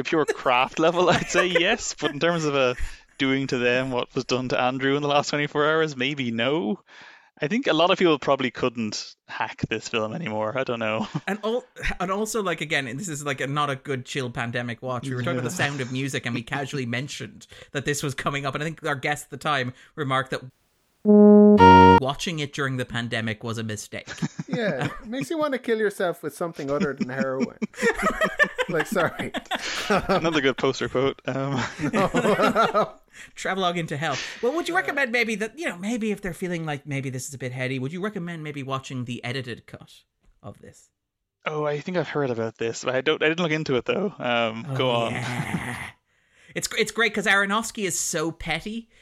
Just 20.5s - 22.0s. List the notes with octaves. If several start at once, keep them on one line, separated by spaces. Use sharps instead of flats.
G#3
F#2 A#4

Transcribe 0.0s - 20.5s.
a pure craft level, I'd say yes. But in terms of a doing to them what was done to Andrew in the last 24 hours, maybe no. I think a lot of people probably couldn't hack this film anymore. I don't know. and all, and also like again, this is like a, not a good chill pandemic watch. We were talking about the sound of music, and we casually mentioned that this was coming up, and I think our guest at the time remarked that